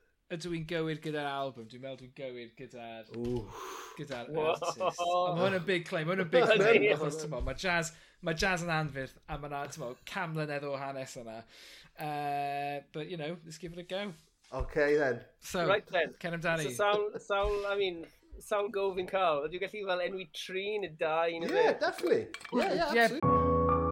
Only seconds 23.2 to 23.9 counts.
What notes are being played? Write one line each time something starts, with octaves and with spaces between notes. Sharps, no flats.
E2 C#3 E3 C#6
D6